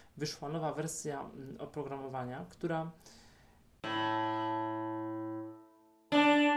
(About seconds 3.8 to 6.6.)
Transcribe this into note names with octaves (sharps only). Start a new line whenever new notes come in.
A2
D4